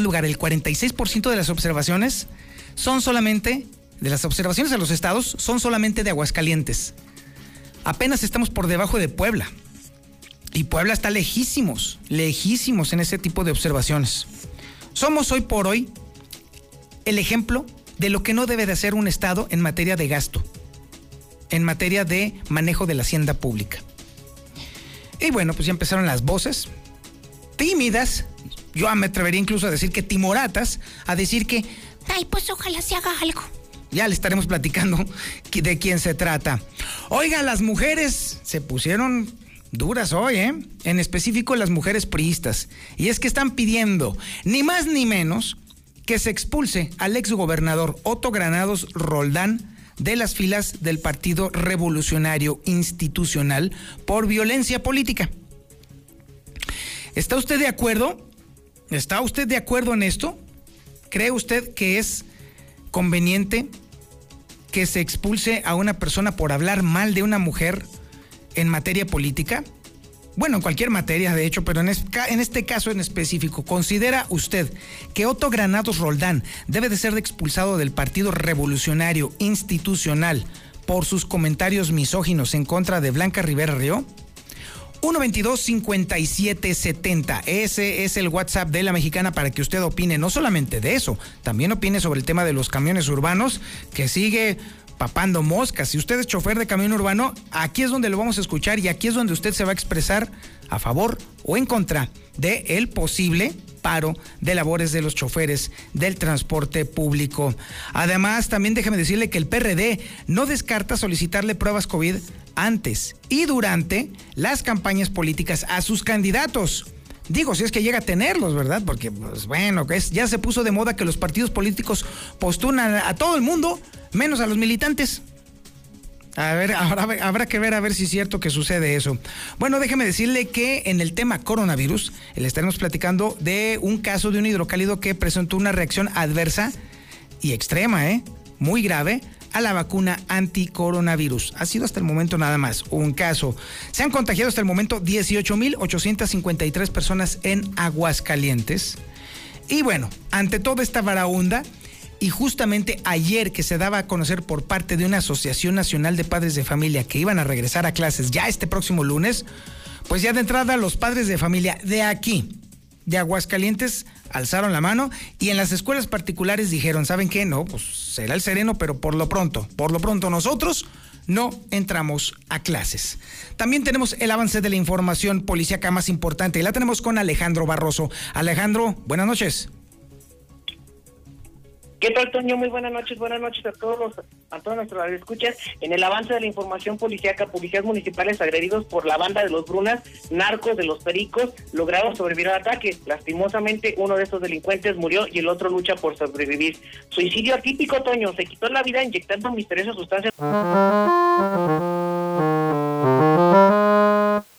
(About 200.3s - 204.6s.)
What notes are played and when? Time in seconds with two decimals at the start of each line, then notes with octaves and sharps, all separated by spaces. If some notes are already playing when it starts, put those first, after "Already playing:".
200.40 D3
200.51 G#3
200.62 F3
200.72 G3
200.89 G#3
201.06 F4
201.38 G3
201.54 F3
201.66 D#3
201.78 F3
202.37 D#3
202.69 D3
203.02 C3
203.18 D#3
203.35 F3
203.51 G3
203.68 G#3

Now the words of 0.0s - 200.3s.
lugar, el 46% de las observaciones son solamente, de las observaciones a los estados, son solamente de Aguascalientes. Apenas estamos por debajo de Puebla. Y Puebla está lejísimos, lejísimos en ese tipo de observaciones. Somos hoy por hoy el ejemplo de lo que no debe de hacer un Estado en materia de gasto, en materia de manejo de la hacienda pública. Y bueno, pues ya empezaron las voces tímidas, yo me atrevería incluso a decir que timoratas, a decir que, ay, pues ojalá se haga algo. Ya le estaremos platicando de quién se trata. Oiga, las mujeres se pusieron duras hoy, ¿eh? En específico las mujeres priistas. Y es que están pidiendo, ni más ni menos, que se expulse al exgobernador Otto Granados Roldán de las filas del Partido Revolucionario Institucional por violencia política. ¿Está usted de acuerdo? ¿Está usted de acuerdo en esto? ¿Cree usted que es conveniente que se expulse a una persona por hablar mal de una mujer en materia política? Bueno, en cualquier materia, de hecho, pero en, este caso en específico, ¿considera usted que Otto Granados Roldán debe de ser expulsado del Partido Revolucionario Institucional por sus comentarios misóginos en contra de Blanca Rivera Río? 122-5770. Ese es el WhatsApp de la mexicana para que usted opine no solamente de eso, también opine sobre el tema de los camiones urbanos que sigue papando moscas. Si usted es chofer de camión urbano, aquí es donde lo vamos a escuchar y aquí es donde usted se va a expresar a favor o en contra de el posible paro de labores de los choferes del transporte público. Además, también déjeme decirle que el PRD no descarta solicitarle pruebas COVID antes y durante las campañas políticas a sus candidatos. Digo, si es que llega a tenerlos, ¿verdad? Porque, pues bueno, es, ya se puso de moda que los partidos políticos postulan a todo el mundo, menos a los militantes. A ver, habrá, habrá, que ver a ver si es cierto que sucede eso. Bueno, déjeme decirle que en el tema coronavirus, le estaremos platicando de un caso de un hidrocálido que presentó una reacción adversa y extrema, ¿eh? Muy grave a la vacuna anticoronavirus. Ha sido hasta el momento nada más un caso. Se han contagiado hasta el momento 18.853 personas en Aguascalientes. Y bueno, ante toda esta varaunda, y justamente ayer que se daba a conocer por parte de una Asociación Nacional de Padres de Familia que iban a regresar a clases ya este próximo lunes, pues ya de entrada los padres de familia de aquí, de Aguascalientes, alzaron la mano y en las escuelas particulares dijeron, ¿saben qué? No, pues será el sereno, pero por lo pronto, por lo pronto nosotros no entramos a clases. También tenemos el avance de la información policíaca más importante y la tenemos con Alejandro Barroso. Alejandro, buenas noches. ¿Qué tal, Toño? Muy buenas noches, buenas noches a todos los, a todos nuestros escuchas. En el avance de la información policíaca, policías municipales agredidos por la banda de los Brunas, narcos de los Pericos, lograron sobrevivir al ataque. Lastimosamente, uno de estos delincuentes murió y el otro lucha por sobrevivir. Suicidio atípico, Toño. Se quitó la vida inyectando misteriosa sustancia